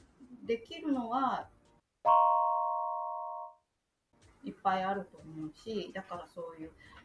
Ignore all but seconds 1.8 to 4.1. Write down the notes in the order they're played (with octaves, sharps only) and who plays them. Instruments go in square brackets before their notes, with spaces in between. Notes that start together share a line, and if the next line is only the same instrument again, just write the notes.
[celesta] D#5 F5 A#5 C6 C#6